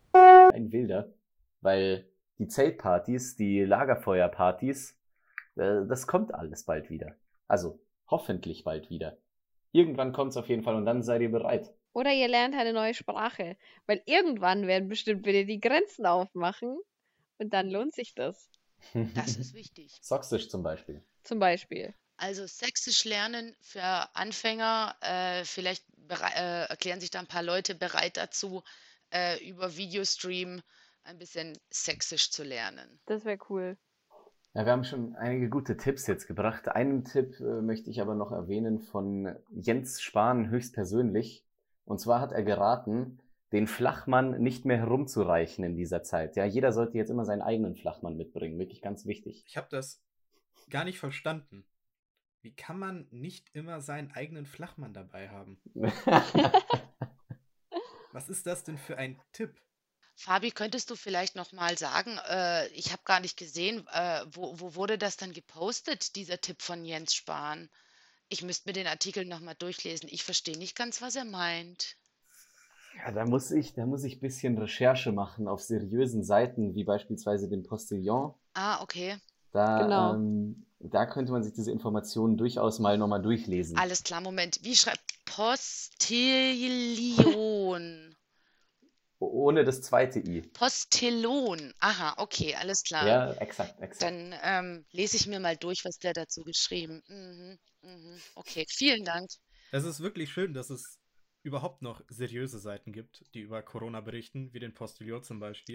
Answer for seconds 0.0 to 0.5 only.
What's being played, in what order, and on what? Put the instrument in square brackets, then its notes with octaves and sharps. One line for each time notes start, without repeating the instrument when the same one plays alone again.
[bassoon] F#4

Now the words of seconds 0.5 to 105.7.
ein Wilder, weil die Zeltpartys, die Lagerfeuerpartys, äh, das kommt alles bald wieder. Also hoffentlich bald wieder. Irgendwann kommt es auf jeden Fall und dann seid ihr bereit. Oder ihr lernt eine neue Sprache. Weil irgendwann werden bestimmt wieder die Grenzen aufmachen. Und dann lohnt sich das. Das ist wichtig. Sächsisch zum Beispiel. Zum Beispiel. Also Sächsisch lernen für Anfänger, äh, vielleicht äh, erklären sich da ein paar Leute bereit dazu, äh, über Videostream ein bisschen Sächsisch zu lernen. Das wäre cool. Ja, wir haben schon einige gute Tipps jetzt gebracht. Einen Tipp äh, möchte ich aber noch erwähnen von Jens Spahn höchstpersönlich. Und zwar hat er geraten, den Flachmann nicht mehr herumzureichen in dieser Zeit. Ja, jeder sollte jetzt immer seinen eigenen Flachmann mitbringen. Wirklich ganz wichtig. Ich habe das gar nicht verstanden. Wie kann man nicht immer seinen eigenen Flachmann dabei haben? Was ist das denn für ein Tipp? Fabi, könntest du vielleicht noch mal sagen, äh, ich habe gar nicht gesehen, äh, wo, wo wurde das dann gepostet, dieser Tipp von Jens Spahn? Ich müsste mir den Artikel noch mal durchlesen. Ich verstehe nicht ganz, was er meint. Ja, da muss ich, da muss ich ein bisschen Recherche machen auf seriösen Seiten, wie beispielsweise dem Postillon. Ah, okay. Da, Genau. ähm, da könnte man sich diese Informationen durchaus mal nochmal durchlesen. Alles klar, Moment. Wie schreibt Postillion? Ohne das zweite I. Postillon. Aha, okay, alles klar. Ja, exakt, exakt. Dann ähm, lese ich mir mal durch, was der dazu geschrieben. Mhm, mhm. Okay, vielen Dank. Es ist wirklich schön, dass es überhaupt noch seriöse Seiten gibt, die über Corona berichten, wie den Postillon zum Beispiel.